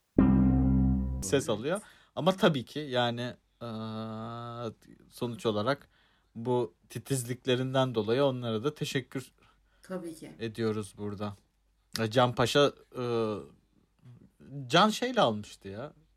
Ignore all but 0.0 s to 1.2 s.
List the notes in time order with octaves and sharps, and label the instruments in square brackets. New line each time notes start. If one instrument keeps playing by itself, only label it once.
[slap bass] C2 G3 C4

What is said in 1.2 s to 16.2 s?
ses alıyor. Ama tabii ki yani eee, sonuç olarak bu titizliklerinden dolayı onlara da teşekkür tabii ki. ediyoruz burada. Ya Can Paşa eee, Can şeyle almıştı ya.